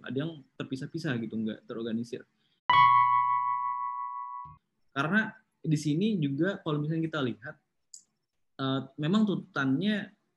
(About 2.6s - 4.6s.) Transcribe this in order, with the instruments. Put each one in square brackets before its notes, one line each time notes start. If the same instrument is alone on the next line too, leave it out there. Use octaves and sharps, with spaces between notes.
[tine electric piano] B5 C#6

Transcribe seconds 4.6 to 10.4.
Karena di sini juga kalau misalnya kita lihat uh, memang tuntutannya